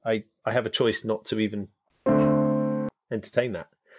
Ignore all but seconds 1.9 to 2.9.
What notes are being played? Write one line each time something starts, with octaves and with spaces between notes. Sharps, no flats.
D3 A3 C4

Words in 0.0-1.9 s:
I, I have a choice not to even